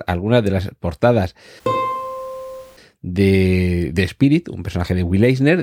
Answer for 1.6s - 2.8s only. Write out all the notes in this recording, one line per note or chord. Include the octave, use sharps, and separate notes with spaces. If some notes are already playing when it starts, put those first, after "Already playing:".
C5